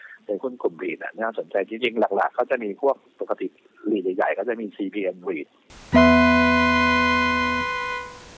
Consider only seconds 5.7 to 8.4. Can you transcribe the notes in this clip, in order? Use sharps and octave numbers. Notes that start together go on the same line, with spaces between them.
E2 B3 B4 E5 C6